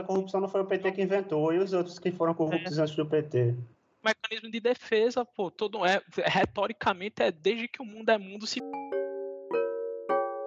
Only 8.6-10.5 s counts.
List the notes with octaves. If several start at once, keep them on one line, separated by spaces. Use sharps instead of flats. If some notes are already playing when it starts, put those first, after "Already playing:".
Already playing: C#4 A#4 C#5
G#5
G4 C#5
F4 A#4 C#5
F4 G#4 C#5 G5